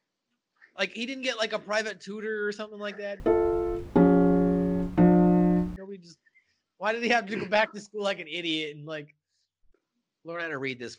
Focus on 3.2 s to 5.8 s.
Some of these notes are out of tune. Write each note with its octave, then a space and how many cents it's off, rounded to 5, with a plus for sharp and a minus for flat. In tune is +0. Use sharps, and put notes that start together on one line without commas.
F4 +0 A4 +0 D#5 +45
F3 +40 C#4 +20 G#4 -30
F3 +35 D4 +35